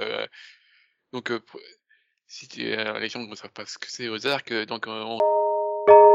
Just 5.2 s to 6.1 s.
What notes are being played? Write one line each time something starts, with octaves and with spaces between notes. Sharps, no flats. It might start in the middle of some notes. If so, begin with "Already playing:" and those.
Already playing: G#4 D#5 A#5
G#4 D#5 A#5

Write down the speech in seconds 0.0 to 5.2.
euh. donc, euh, si tu- euh, les gens ne savent pas ce que c'est Ozark, donc euh, on